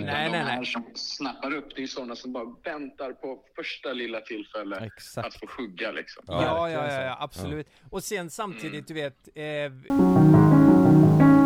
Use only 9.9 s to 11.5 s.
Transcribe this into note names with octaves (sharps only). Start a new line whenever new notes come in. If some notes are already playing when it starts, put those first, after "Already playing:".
Already playing: C#4
F#3
D#3
G#2
C#4
F#3
D#3
G#2
C#4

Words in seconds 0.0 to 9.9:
Utan Nej, de nej, nej. här som snappar upp, det är sådana som bara väntar på första lilla tillfälle att få hugga liksom. Ja, ja, ja, ja absolut. Och sen samtidigt, du vet, eh,